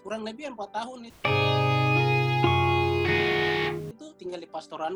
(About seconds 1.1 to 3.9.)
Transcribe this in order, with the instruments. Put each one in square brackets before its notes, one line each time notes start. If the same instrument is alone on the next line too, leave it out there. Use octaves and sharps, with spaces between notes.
[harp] G#2 C3 [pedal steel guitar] D#4 D5 [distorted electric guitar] G#4
[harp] F4 A#4
[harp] F#2 [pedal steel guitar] F4 C#6
[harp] D#3 G#3 A#3 [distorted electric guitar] F#4 G#4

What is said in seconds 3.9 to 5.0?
itu tinggal di pastoran